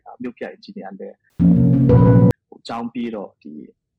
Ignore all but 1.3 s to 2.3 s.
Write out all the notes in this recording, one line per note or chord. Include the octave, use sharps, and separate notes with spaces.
F3 A#3 C#4
C3
F3 A#3 C#4
A#2 B4
F#3 A3 C#4